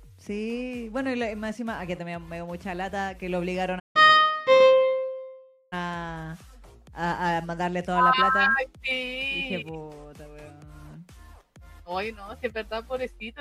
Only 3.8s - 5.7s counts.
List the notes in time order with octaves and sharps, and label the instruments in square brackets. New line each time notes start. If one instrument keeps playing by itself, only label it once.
[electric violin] D#5
C5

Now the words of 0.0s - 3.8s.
Sí, bueno, y la- más encima, aquí también me dio mucha lata, que lo obligaron